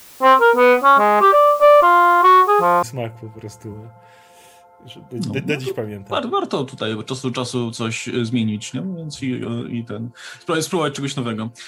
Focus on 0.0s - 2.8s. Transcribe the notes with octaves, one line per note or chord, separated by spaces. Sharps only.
C4
A#4
B3
C#4
G#3
G4
D5
D5
F4
F#4
G#4
F3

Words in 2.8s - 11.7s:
smak po prostu. Do, no, do, dziś pamiętam. War, warto tutaj od czasu do czasu coś e, zmienić, nie? więc i, i ten, spróbować, spróbować czegoś nowego.